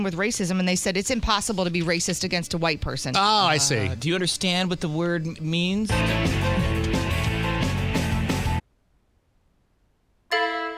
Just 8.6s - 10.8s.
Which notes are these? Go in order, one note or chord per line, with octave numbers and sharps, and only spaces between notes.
E4 A4 F5 A6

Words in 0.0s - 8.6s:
with racism." And they said it's impossible to be racist against a white person. Oh, I uh, see. do you understand what the word means?